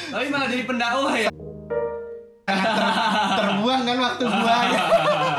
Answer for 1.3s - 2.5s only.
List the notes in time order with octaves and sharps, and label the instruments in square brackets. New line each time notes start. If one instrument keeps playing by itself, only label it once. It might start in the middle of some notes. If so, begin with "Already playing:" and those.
Already playing: [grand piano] D#2
G#3
A#3 A#4 D5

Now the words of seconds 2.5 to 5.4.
Sangat ter- terbuang kan waktu gue.